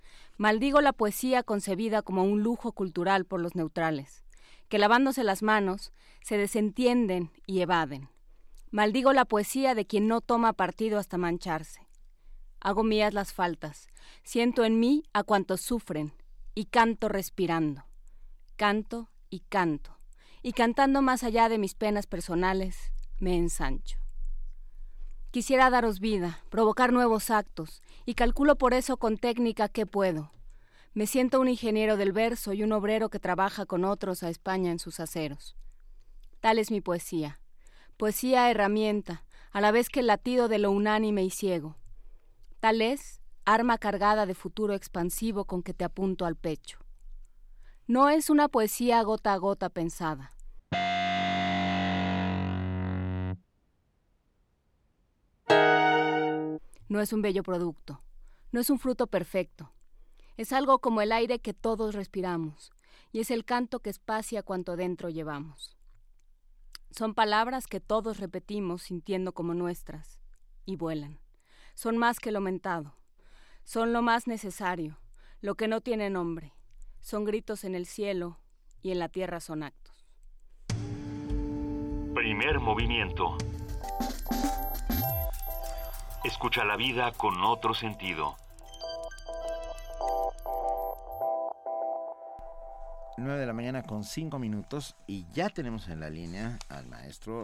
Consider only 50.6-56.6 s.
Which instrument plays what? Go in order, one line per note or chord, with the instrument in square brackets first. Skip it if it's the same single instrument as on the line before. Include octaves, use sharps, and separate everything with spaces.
[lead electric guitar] F#2 F5
[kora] D#3 G#4 E5 [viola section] A#4 F#5 A#5